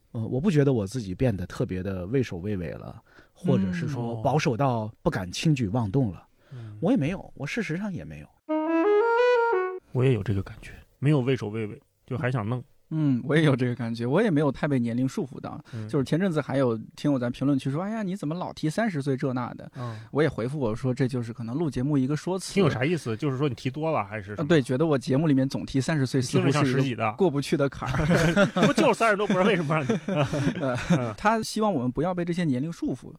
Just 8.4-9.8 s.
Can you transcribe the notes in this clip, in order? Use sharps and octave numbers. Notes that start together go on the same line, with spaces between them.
D#4
E4
G#4
A#4
B4
A#4
F#4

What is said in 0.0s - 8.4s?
嗯，我不觉得我自己变得特别的畏首畏尾了，或者是说哦保守到不敢轻举妄动了。嗯我也没有，我事实上也没有。